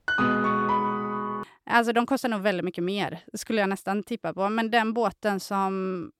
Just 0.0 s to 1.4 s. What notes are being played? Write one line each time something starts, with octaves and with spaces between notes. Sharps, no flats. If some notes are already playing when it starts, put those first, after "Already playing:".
F#6
B2 G#3 B3 D#6
C#6
B5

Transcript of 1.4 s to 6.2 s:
Alltså de kostar nog väldigt mycket mer, skulle jag nästan tippa på. Men den båten som...